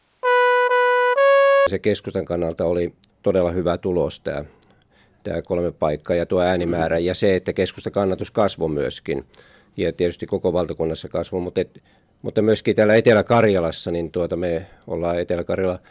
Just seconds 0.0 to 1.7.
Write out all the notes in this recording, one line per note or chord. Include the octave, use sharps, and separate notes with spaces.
B4
B4
C#5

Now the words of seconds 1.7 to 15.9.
se keskustan kannalta oli todella hyvä tulos tämä, tämä kolme paikkaa ja tuo äänimäärä ja se, että keskusta kannatus kasvoi myöskin. Ja tietysti koko valtakunnassa kasvoi, mutta, et, mutta myöskin täällä Etelä-Karjalassa, niin tuota me ollaan Etelä-Karjala